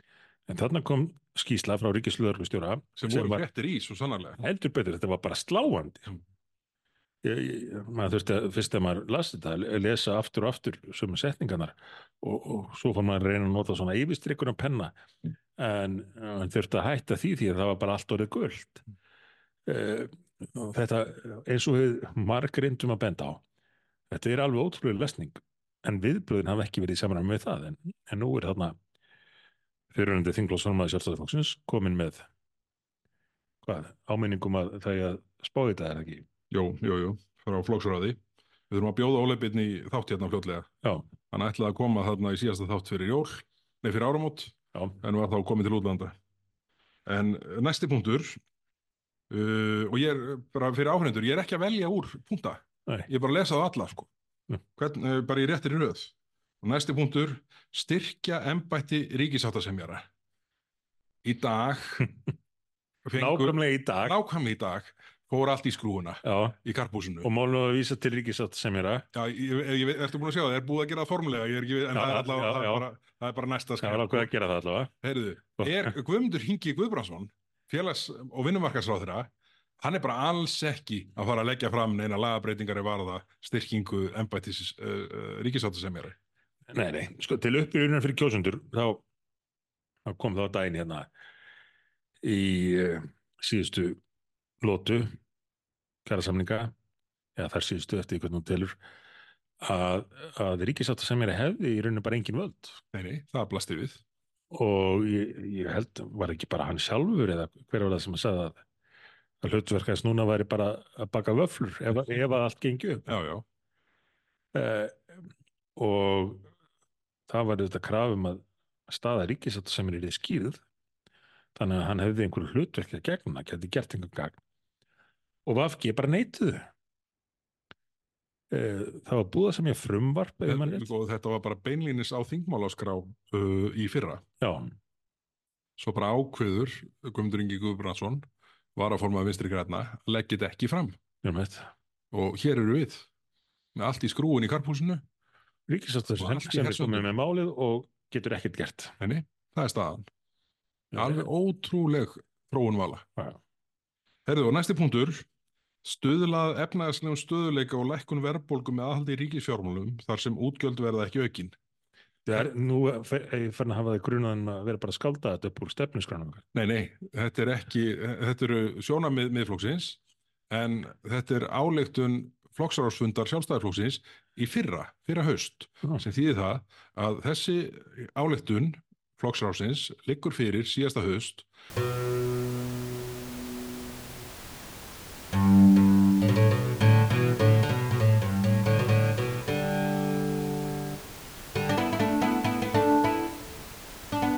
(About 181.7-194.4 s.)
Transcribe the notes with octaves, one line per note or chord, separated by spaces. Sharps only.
B2
G2
G2
A2
B2
A2
B2
A2 D3
B2 E3
A2 D3
D3
B2
B2
A2
G2
A2
A2 D3
B2
A2 D3
B2 E3
D3 G3
D3 G3
D4
B3 E4
E4
A3 D4
B3 E4
B3 E4
B3
A3 D4
B3 E4
D4
B3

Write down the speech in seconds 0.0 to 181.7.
En þarna kom skýsla frá ríkislöðurglustjóra sem voru fréttir í, svo sannarlega. heldur betur, þetta var bara sláandi. Mm. Ég, ég, maður þurfti að, fyrst að maður las þetta, lesa aftur og aftur sömu setningarnar og, og svo fór maður að reyna að nota svona yfirstrykkur á penna en hann þurfti að hætta því því að það var bara allt orðið guld. Uh, þetta, eins og við margrindum að benda á, þetta er alveg ótrúlega lesning en viðbröðin hafa ekki verið í samræmi með það en, en nú er þarna fyriröndi þinglósformaði sjálfstæðarflokksins komin með hvað, áminningum að það er að spáði þetta er ekki Jú, jú, jú, frá flóksráði. Við þurfum að bjóða óleipinni þátt hérna fljótlega. Já, Hann ætlaði að koma þarna í síðasta þátt fyrir jól, nei fyrir áramót, já, en var þá komið til útlanda. En næsti punktur, uh, og ég er bara fyrir áhrendur, ég er ekki að velja úr punkta. nei, Ég er bara að lesa það alla, sko. Hvern, uh, bara í réttir í röð. Og næsti punktur, styrkja embætti ríkisáttasemjara. Í dag, fengu, nákvæmlega í dag nákvæmlega í dag, fór allt í skrúuna Já, í karpúsinu. og málum að vísa til ríkisátt sem er að Já, ég, ég, ertu búin að sjá það, er búið að gera það formulega, ég er ekki, en Já, það, er já, allavega, það, já. er bara, það er bara næsta það var ákveð að gera það allavega Heyrðu, er Guðmundur Hingi Guðbrandsson, félags- og vinnumarkarsráðura, hann er bara alls ekki að fara að leggja fram neina lagabreitingar eða varða styrkingu embættis uh, uh, ríkisáttasemjari. Nei, nei, sko til uppbyrjunar fyrir kjósundur þá, þá kom þá daginn hérna í uh, síðustu lótu kjærasamninga eða þar síðustu eftir hvernig hún telur að, að ríkisátt sem er að hefði í rauninu bara engin völd. Nei, nei, það blasti við. og ég, ég held var ekki bara hann sjálfur eða hver var það sem að sagði að, að hlutverkast núna væri bara að baka vöflur ef, ef að allt gengi upp? Já, já, uh, og það var þetta krafum að staða ríkisátt sem er í skýrð þannig að hann hefði einhverju hlutverk að gegna, geti gert einhver gagn. Og Vafki bara neituðu. Uh, það var búið sem ég frumvarp þetta var bara beinlínis á þingmáláskrá uh, í fyrra. já, Svo bara ákveður Guðmundur Ingi Guðbrandsson, var að forma vinstri græna, þetta ekki fram. um þetta Og hér eru við, með allt í skrúin í karpúsinu, ríkisátt Og sem, í sem er komið með málið og getur ekkert gert henni, það er staðan. Alveg ótrúleg þróun vala. Já. Herðu, og næsti punktur, stuðlað efnaðslegum stöðuleika og lækkun verðbólgu með aðhaldi í ríkisfjármálum þar sem útgjöld verða ekki aukin. það er nú fann að hafa það grunaðan að vera bara að skálda þetta upp úr stefnusgrænum Nei, nei, þetta er ekki, þetta eru sjónamið miðflokksins, en þetta er áleiktun flokksrársfundar sjálfstæðarflokksins í fyrra, fyrra haust, sem þýðir það að þessi áleiktun flokksrársins liggur fyrir síðasta haust